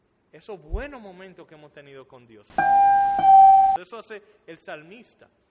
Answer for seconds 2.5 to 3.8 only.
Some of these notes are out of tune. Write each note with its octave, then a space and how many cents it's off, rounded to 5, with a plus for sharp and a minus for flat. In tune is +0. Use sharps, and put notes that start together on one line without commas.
G5 +25
G5 -20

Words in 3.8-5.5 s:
Eso hace el salmista.